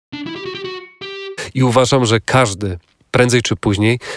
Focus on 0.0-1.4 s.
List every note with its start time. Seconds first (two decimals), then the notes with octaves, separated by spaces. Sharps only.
0.13 D4
0.27 E4
0.36 G4
0.46 F#4
0.55 G4
0.64 F#4
1.02 G4